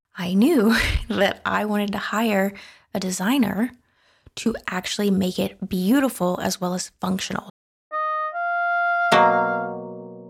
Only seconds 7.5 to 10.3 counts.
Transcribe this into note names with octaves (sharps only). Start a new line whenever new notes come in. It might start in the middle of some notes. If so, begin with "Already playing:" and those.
D#5
F5
B2 F#3 A#3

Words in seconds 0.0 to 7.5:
I knew that I wanted to hire a designer to actually make it beautiful as well as functional.